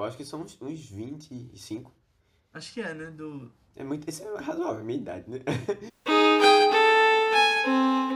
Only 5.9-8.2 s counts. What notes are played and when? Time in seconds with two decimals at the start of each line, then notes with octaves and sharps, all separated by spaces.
6.06 D#4 G#4
6.40 G#4 G5
6.71 A4
7.33 G#5
7.64 C4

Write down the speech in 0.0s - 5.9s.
Acho que são uns, uns 25. Acho que é, né? Do. É muito. Isso é razoável, minha idade, né?